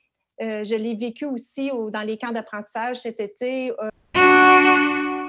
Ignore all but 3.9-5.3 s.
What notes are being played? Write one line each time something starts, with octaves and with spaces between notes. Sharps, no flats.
D4 F#4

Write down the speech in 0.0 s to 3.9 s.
je l'ai vécu aussi dans les camps d'apprentissage cet été,